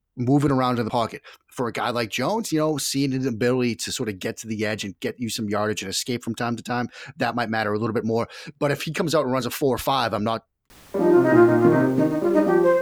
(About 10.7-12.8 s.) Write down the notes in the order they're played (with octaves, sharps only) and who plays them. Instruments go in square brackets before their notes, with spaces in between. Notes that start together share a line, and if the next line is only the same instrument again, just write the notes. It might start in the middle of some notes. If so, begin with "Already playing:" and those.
[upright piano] G3
[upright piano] F3 [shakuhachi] D#4
[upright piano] C3 [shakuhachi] F4
[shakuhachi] D#4
[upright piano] A#2 [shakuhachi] F4
[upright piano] A#2 [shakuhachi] D#4
[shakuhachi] F4
[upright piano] D#3
[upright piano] C3 [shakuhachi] D#4
[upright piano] C3
[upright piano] D#3 [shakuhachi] D#4
[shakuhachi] D#4
[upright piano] G3 [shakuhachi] F4
[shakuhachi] D#4
[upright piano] G3
[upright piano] F3 [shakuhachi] G4
[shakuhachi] C5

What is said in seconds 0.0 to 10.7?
moving around in the pocket. For a guy like Jones, you know, seeing his ability to sort of get to the edge and get you some yardage and escape from time to time, that might matter a little bit more. But if he comes out and runs a four or five, I'm not